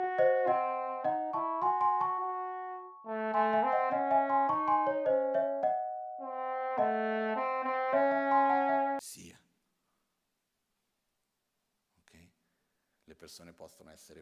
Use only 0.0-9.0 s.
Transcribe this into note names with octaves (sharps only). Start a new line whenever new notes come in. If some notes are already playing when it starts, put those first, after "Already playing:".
Already playing: F#4
C5 D#5
C4 D#5 F#5
D#4 D#5 F#5
E4 A5 C#6
F#4 G#5 C6
G#5 C6
A5 C#6
F#4
A3
A3 G#5 C6
E5 G#5
C4
D#5 F#5
C#4 D#5 F#5
E5 G#5
G#5 C6
D#4 A5 C#6
G#5 C6
C#5
C#4 C5 D#5
C#5 E5
D#5 F#5
C4
A3 D#5 F#5
C4
C4
C#4 C#5 E5
E5 G#5
G#5 C6
F#5 A5
E5 G#5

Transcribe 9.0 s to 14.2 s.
sia. Okay? Le persone possono essere